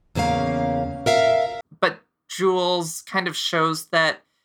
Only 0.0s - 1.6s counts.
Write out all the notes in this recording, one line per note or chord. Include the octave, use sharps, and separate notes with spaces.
E2 C#3 A#3 C#4 F5
A#4 E5 F5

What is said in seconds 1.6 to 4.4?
but Jules kind of shows that